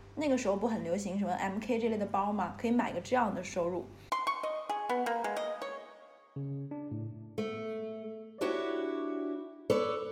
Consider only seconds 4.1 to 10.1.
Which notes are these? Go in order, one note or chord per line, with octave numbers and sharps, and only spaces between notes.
C6
C#6
D#5
G#4
B3
A#3
G#3
D#5
C#5
C#3
D4
A2
A3
D4 E4 F#4 G4 C#5
A4 B4 C#5 D5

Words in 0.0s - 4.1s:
那个时候不很流行什么 MK 这类的包吗，可以买个这样的收入。